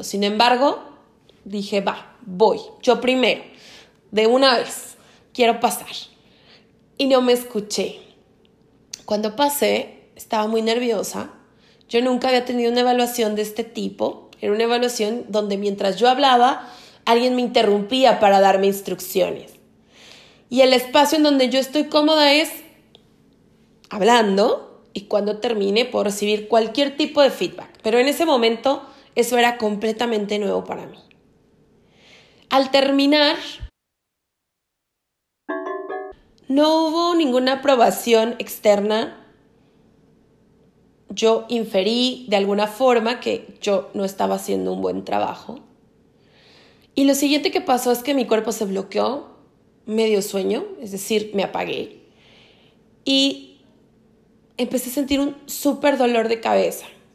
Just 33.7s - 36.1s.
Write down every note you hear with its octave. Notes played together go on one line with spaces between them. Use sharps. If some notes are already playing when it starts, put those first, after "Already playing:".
D4 D#4 F#4 E5 C#6
F#4 G4 D#5 F5 C6
G4 A4 D5 D#5 F#5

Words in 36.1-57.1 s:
no hubo ninguna aprobación externa yo inferí de alguna forma que yo no estaba haciendo un buen trabajo. Y lo siguiente que pasó es que mi cuerpo se bloqueó, medio sueño, es decir, me apagué. Y empecé a sentir un súper dolor de cabeza,